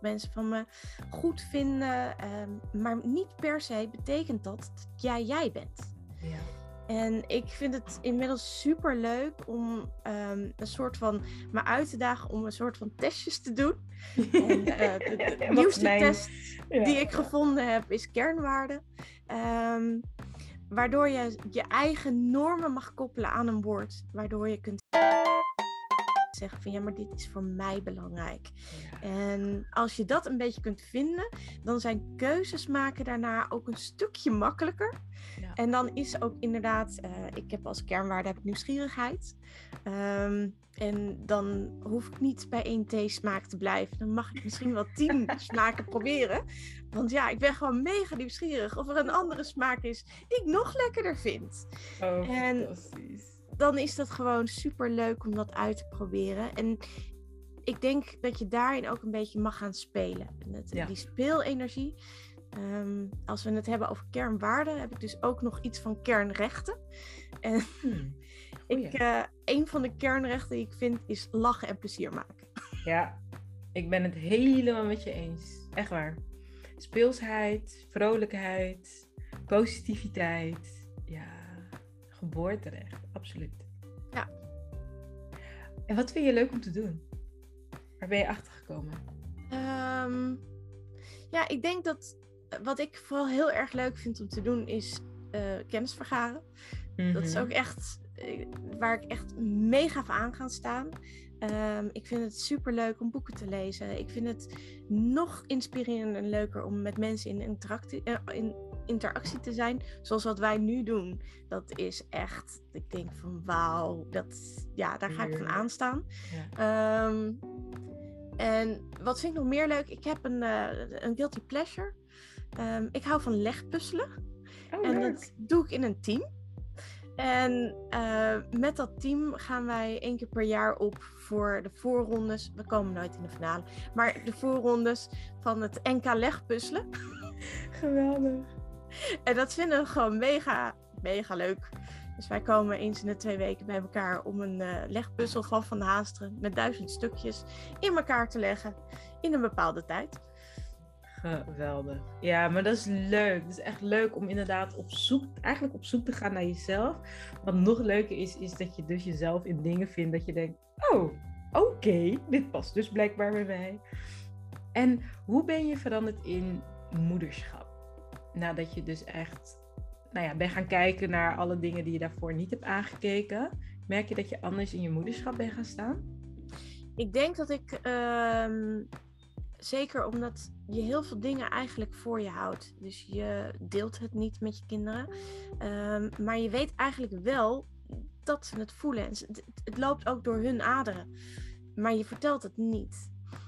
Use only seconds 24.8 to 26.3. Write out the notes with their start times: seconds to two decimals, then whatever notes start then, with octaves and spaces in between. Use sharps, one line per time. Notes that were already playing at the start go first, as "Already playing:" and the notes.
24.93 E4 A#4 D5 A5
25.02 G5
25.11 A5
25.25 C6
25.59 A#5
25.91 C6
25.98 A#5
26.08 C6
26.16 G5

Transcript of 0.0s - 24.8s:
mensen van me goed vinden. Um, maar niet per se betekent dat dat jij jij bent. Ja. En ik vind het inmiddels super leuk om um, een soort van me uit te dagen om een soort van testjes te doen. en, uh, de, de nieuwste test die ik gevonden heb is kernwaarde. Um, waardoor je je eigen normen mag koppelen aan een woord. Waardoor je kunt